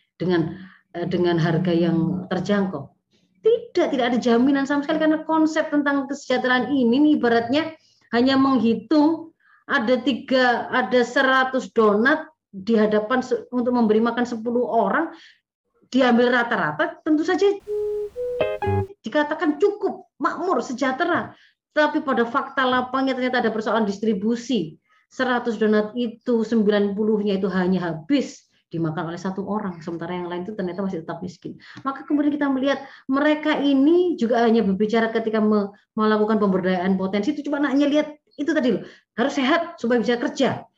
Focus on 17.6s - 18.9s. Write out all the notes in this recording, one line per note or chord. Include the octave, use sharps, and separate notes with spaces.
G#4
B4
G#4 C5 D#5
G2 G4 G#4 G#5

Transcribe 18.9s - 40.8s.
dikatakan cukup makmur sejahtera. Tapi pada fakta lapangnya ternyata ada persoalan distribusi. 100 donat itu 90-nya itu hanya habis dimakan oleh satu orang sementara yang lain itu ternyata masih tetap miskin. Maka kemudian kita melihat mereka ini juga hanya berbicara ketika me melakukan pemberdayaan potensi itu cuma hanya lihat itu tadi loh. Harus sehat supaya bisa kerja.